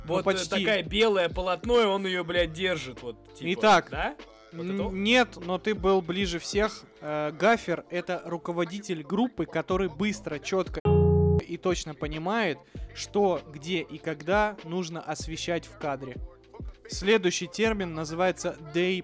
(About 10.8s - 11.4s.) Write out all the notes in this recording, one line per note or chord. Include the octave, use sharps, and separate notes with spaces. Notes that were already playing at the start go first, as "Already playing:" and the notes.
F2 D3 F3 G#4